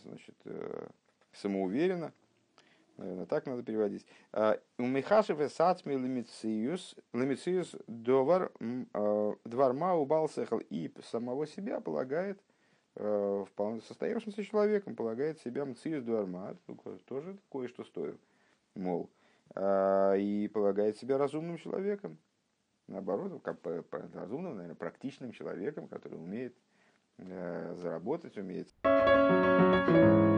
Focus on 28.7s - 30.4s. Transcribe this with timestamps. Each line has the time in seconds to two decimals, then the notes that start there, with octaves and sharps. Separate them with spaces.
28.84 C#4 E5
29.00 C#4
29.07 C#5
29.14 C#4
29.29 F#3
29.43 C#4
29.59 F#3
29.72 C#4 C#5
29.88 E3
29.95 C#5
30.02 G#2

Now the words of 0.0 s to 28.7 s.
значит, э, самоуверенно наверное, так надо переводить. А, у Михашев и Сацми Лемициус, Довар а, Дварма убалсехал и самого себя полагает а, вполне состоявшимся человеком, полагает себя Мциус Дварма, тоже кое-что стоит, мол, и полагает себя разумным человеком. Наоборот, как разумным, наверное, практичным человеком, который умеет заработать, умеет